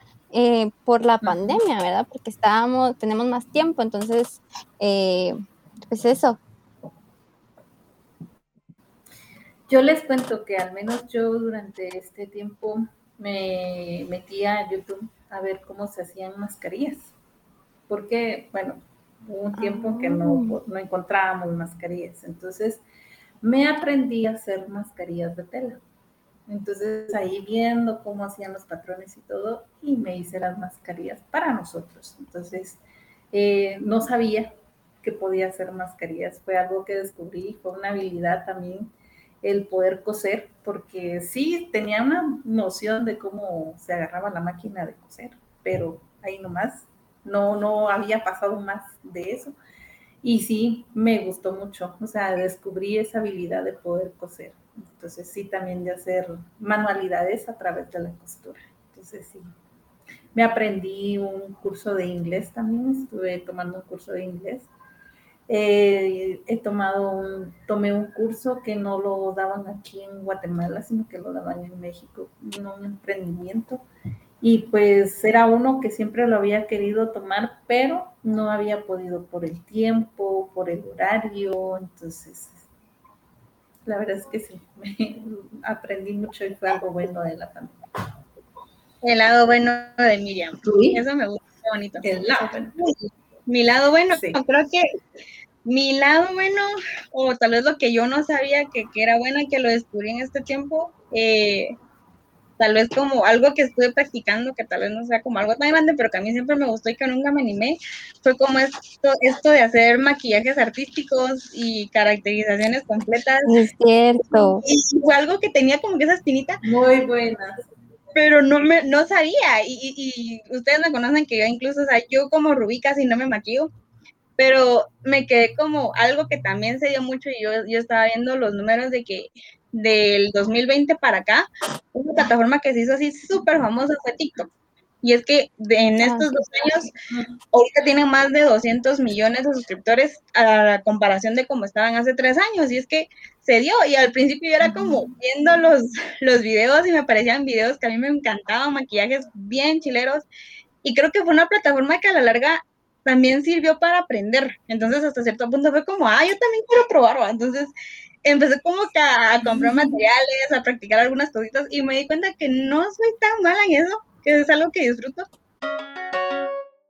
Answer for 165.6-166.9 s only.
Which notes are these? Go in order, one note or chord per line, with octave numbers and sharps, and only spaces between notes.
C#4 D#5
C#4
F#4
F#4 C#5
C#4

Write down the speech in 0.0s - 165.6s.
eh, por la pandemia, ¿verdad? Porque estábamos, tenemos más tiempo, entonces, eh, pues eso. Yo les cuento que al menos yo durante este tiempo me metí a YouTube a ver cómo se hacían mascarillas, porque, bueno, hubo un tiempo que no, ah. no encontrábamos mascarillas, entonces me aprendí a hacer mascarillas de tela. Entonces ahí viendo cómo hacían los patrones y todo, y me hice las mascarillas para nosotros. Entonces eh, no sabía que podía hacer mascarillas, fue algo que descubrí, fue una habilidad también el poder coser, porque sí tenía una noción de cómo se agarraba la máquina de coser, pero ahí nomás no, no había pasado más de eso. Y sí, me gustó mucho, o sea, descubrí esa habilidad de poder coser. Entonces sí, también de hacer manualidades a través de la costura. Entonces sí, me aprendí un curso de inglés también, estuve tomando un curso de inglés. Eh, he tomado un, tomé un curso que no lo daban aquí en Guatemala, sino que lo daban en México, un emprendimiento. Y pues era uno que siempre lo había querido tomar, pero no había podido por el tiempo, por el horario, entonces la verdad es que sí, aprendí mucho y fue algo bueno de la pandemia. El lado bueno de Miriam. Eso me gusta, bonito. El lado bueno. Mi lado bueno, creo que mi lado bueno, o tal vez lo que yo no sabía que, que era bueno y que lo descubrí en este tiempo, eh, tal vez como algo que estuve practicando, que tal vez no sea como algo tan grande, pero que a mí siempre me gustó y que nunca me animé, fue como esto, esto de hacer maquillajes artísticos y caracterizaciones completas. Es cierto. Y, fue algo que tenía como que esa espinita. Muy buena. Pero no me, no sabía, y, y, ustedes me conocen que yo incluso, o sea, yo como Rubí casi no me maquillo, pero me quedé como algo que también se dio mucho y yo, yo estaba viendo los números de que del 2020 para acá, una plataforma que se hizo así súper famosa fue TikTok. Y es que en ah, estos dos años, ahorita tienen más de 200 millones de suscriptores a la comparación de cómo estaban hace tres años. Y es que se dio. Y al principio yo era como viendo los, los videos y me parecían videos que a mí me encantaban, maquillajes bien chileros. Y creo que fue una plataforma que a la larga también sirvió para aprender. Entonces, hasta cierto punto fue como, ah, yo también quiero probarlo. Entonces, empecé como que a, comprar materiales, a practicar algunas cositas y me di cuenta que no soy tan mala en eso, que es algo que disfruto.